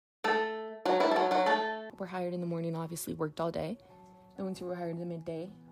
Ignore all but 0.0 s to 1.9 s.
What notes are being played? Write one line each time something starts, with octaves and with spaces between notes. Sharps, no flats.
A3 A4
F#3 F#4
E3 E4
A4
F#3 F#4
F#3 F#4
A3 A4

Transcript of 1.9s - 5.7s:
were hired in the morning obviously worked all day. The ones who were hired in the midday